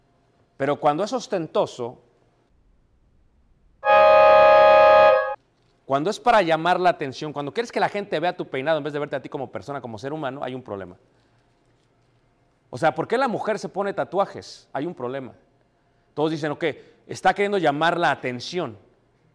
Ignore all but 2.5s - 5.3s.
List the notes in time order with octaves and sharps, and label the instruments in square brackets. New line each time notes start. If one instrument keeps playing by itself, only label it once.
[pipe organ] C5 C#5 D#5 G#5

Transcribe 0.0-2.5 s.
Pero cuando es ostentoso,